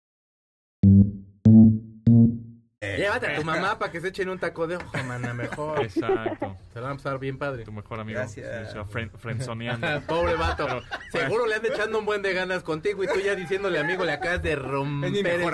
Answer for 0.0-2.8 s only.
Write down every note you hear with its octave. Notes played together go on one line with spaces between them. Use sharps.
G2
A2
A#2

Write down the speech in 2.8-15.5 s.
Llévate a tu mamá para que se echen un taco de ojo, mana, mejor. Exacto. Se la van a pasar bien padre. Tu mejor amigo. Gracias. Se frenzoneando. Pobre vato. Pero, Seguro le anda echando un buen de ganas contigo y tú ya diciéndole amigo, le acabas de romper Es mi mejor